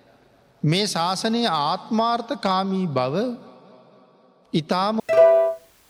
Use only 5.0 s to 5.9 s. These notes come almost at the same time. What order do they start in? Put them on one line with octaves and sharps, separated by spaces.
E5 G4 B4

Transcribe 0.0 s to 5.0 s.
මේ ශාසනය ආත්මාර්ථකාමී බව ඉතාම